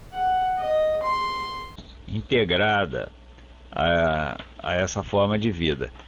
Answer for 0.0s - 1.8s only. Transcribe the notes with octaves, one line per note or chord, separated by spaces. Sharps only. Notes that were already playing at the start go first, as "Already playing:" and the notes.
F#5
D#5
C6